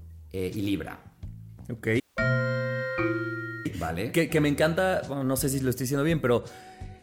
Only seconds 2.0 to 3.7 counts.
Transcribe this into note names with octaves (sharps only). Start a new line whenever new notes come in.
B2 A#3 C5 E5 F6 A#6
A#2 E4 F4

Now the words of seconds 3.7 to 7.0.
Vale. Que, que me encanta, bueno, no sé si lo estoy diciendo bien, pero